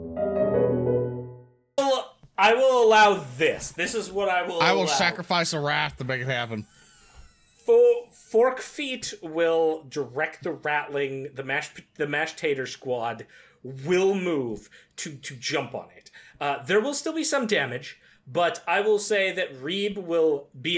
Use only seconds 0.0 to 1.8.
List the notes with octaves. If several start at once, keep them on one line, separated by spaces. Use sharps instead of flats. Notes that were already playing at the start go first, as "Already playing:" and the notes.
Already playing: E2
G3 D#5 F5
C#5 D#5
E1
B4 C#5
B2
B4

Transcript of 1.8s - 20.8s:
I will. I will allow this. This is what I will. I will allow. sacrifice a wrath to make it happen. Fo- Fork Feet will direct the ratling. The mash the mash tater squad will move to to jump on it. Uh, there will still be some damage, but I will say that Reeb will be